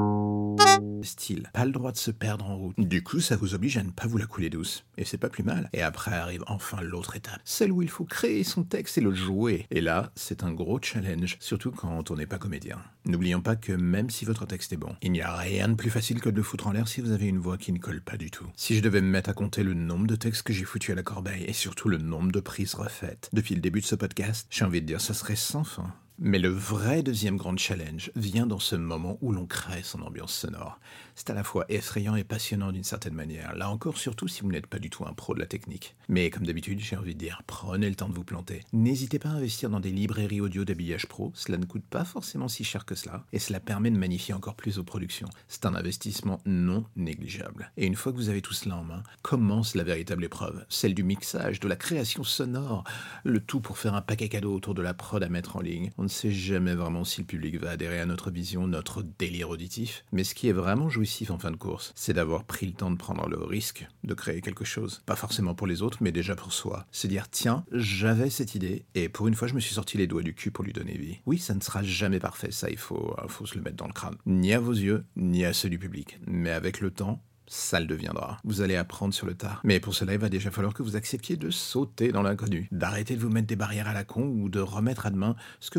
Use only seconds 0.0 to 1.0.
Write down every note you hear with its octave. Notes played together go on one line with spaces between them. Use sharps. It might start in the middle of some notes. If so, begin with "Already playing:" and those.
Already playing: G#2
G#4
G4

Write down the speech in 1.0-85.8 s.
style. Pas le droit de se perdre en route. Du coup, ça vous oblige à ne pas vous la couler douce. Et c'est pas plus mal. Et après arrive enfin l'autre étape. Celle où il faut créer son texte et le jouer. Et là, c'est un gros challenge, surtout quand on n'est pas comédien. N'oublions pas que même si votre texte est bon, il n'y a rien de plus facile que de le foutre en l'air si vous avez une voix qui ne colle pas du tout. Si je devais me mettre à compter le nombre de textes que j'ai foutu à la corbeille et surtout le nombre de prises refaites depuis le début de ce podcast, j'ai envie de dire ça serait sans fin. Mais le vrai deuxième grand challenge vient dans ce moment où l'on crée son ambiance sonore. C'est à la fois effrayant et passionnant d'une certaine manière, là encore surtout si vous n'êtes pas du tout un pro de la technique. Mais comme d'habitude, j'ai envie de dire, prenez le temps de vous planter. N'hésitez pas à investir dans des librairies audio d'habillage pro, cela ne coûte pas forcément si cher que cela, et cela permet de magnifier encore plus vos productions. C'est un investissement non négligeable. Et une fois que vous avez tout cela en main, commence la véritable épreuve, celle du mixage, de la création sonore, le tout pour faire un paquet cadeau autour de la prod à mettre en ligne. On ne sait jamais vraiment si le public va adhérer à notre vision, notre délire auditif. Mais ce qui est vraiment jouissif en fin de course, c'est d'avoir pris le temps de prendre le risque de créer quelque chose. Pas forcément pour les autres, mais déjà pour soi. Se dire, tiens, j'avais cette idée, et pour une fois, je me suis sorti les doigts du cul pour lui donner vie. Oui, ça ne sera jamais parfait, ça, il faut, faut se le mettre dans le crâne. Ni à vos yeux, ni à ceux du public. Mais avec le temps, ça le deviendra. Vous allez apprendre sur le tard. Mais pour cela, il va déjà falloir que vous acceptiez de sauter dans l'inconnu, d'arrêter de vous mettre des barrières à la con ou de remettre à demain ce que